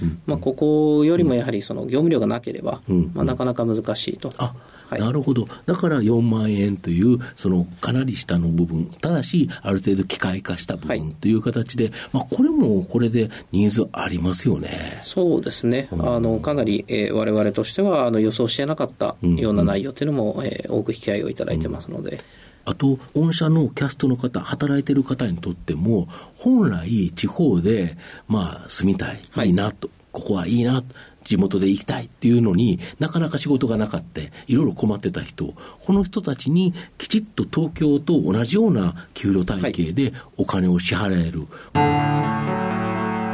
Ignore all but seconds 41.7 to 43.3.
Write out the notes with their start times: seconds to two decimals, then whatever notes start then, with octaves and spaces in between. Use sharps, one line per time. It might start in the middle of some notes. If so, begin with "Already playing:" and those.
41.75 A2 D3
41.99 A2
42.23 A3
42.47 F#3
42.71 A2
42.96 A3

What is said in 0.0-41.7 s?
まあ、ここよりもやはりその業務量がなければ、まあ、なかなか難しいと。あはい、なるほど。だから4万円という、そのかなり下の部分、ただし、ある程度機械化した部分という形で、はい、まあ、これもこれでニーズありますよね。そうですね。うん、あの、かなり、えー、我々としては、あの、予想してなかったような内容というのも、うんうん、えー、多く引き合いをいただいてますので。うん。あと、御社のキャストの方、働いてる方にとっても、本来、地方で、まあ、住みたい、いいなと、ここはいいな、地元で行きたいっていうのになかなか仕事がなかった、いろいろ困ってた人、この人たちにきちっと東京と同じような給料体系でお金を支払える、